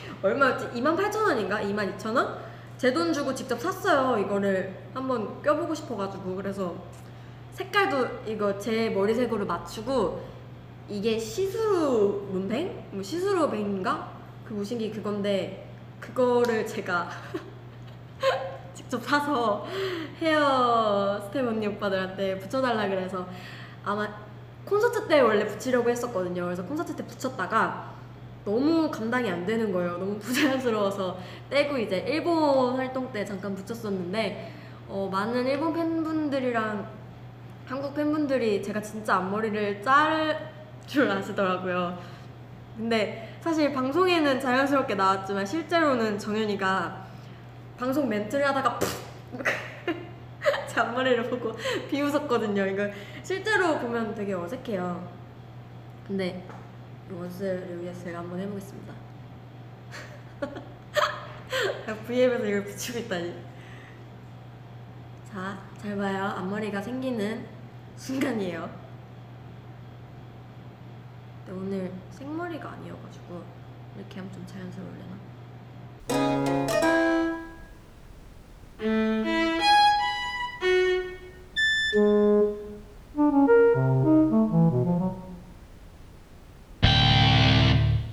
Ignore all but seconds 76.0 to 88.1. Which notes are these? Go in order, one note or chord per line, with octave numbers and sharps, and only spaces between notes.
C#3 B3 D#4 G#4
F3
A3 D5 D#5
E4 C5 G5
A3
E4
G#5
B5
F#4
A6
G#3
D4
C#4
A#4
C3
D#4
A3
E3
B2
F3
F#3
D1 C2 G5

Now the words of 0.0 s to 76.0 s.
얼마였지? 28,000원인가? 22,000원? 제 돈 주고 직접 샀어요. 이거를 한번 껴보고 싶어가지고 그래서 색깔도 이거 제 머리색으로 맞추고 이게 시스루 문뱅? 뭐 see-through bang인가? 그 무신기 그건데 그거를 제가 직접 사서 헤어 스텝 언니 오빠들한테 붙여달라 그래서 아마 콘서트 때 원래 붙이려고 했었거든요. 그래서 콘서트 때 붙였다가 너무 감당이 안 되는 거예요. 너무 부자연스러워서 떼고 이제 일본 활동 때 잠깐 붙였었는데 어, 많은 일본 팬분들이랑 한국 팬분들이 제가 진짜 앞머리를 자를 줄 아시더라고요. 근데 사실 방송에는 자연스럽게 나왔지만 실제로는 정연이가 방송 멘트를 하다가 푹! 제 앞머리를 보고 비웃었거든요. 이거 실제로 보면 되게 어색해요. 근데 이 원스를 위해서 제가 한번 해보겠습니다. V앱에서 이걸 붙이고 있다니. 자, 잘 봐요. 앞머리가 생기는 순간이에요. 근데 오늘 생머리가 아니어가지고 이렇게 하면 좀 자연스러울려나?